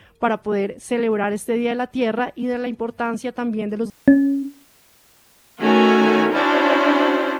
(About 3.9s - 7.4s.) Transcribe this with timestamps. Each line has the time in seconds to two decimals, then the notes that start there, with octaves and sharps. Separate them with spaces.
4.08 C#4
5.59 D#3 A3 C#4 F#4 G#5
6.33 C#4 D4 E4 F#4 C5